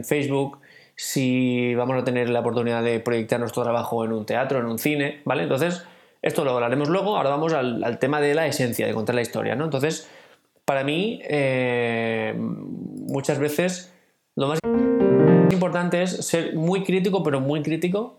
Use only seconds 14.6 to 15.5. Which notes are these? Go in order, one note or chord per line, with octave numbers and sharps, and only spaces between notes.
A#3
C4
A#3
G3
C3
D#3
F3